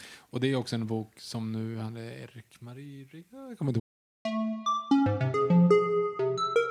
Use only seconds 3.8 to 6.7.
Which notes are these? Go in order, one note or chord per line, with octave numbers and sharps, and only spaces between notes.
A3
D6
C#4
G#2
C3
G#4
F3
G#4
C3
E6
A#4